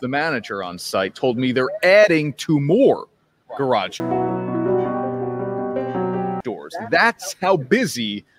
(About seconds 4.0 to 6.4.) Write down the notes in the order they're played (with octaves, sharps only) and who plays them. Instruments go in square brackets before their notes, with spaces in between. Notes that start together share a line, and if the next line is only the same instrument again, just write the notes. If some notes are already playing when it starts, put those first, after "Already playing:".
Already playing: [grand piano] B2 F#3 B3 [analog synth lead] E4
[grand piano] F#4
F#3
B2
[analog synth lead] E4
[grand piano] G3 [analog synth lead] F#4
[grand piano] B2
[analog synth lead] G4
[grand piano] C4
F#4
G3
B2
C4
F#3
G4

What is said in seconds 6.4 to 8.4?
doors. That's how busy